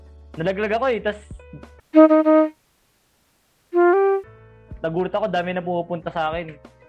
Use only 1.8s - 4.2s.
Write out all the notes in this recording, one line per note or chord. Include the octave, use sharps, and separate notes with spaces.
D#4
D#4
D#4
F4
G4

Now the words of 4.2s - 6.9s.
nagulat ako, dami na pumupunta sa akin.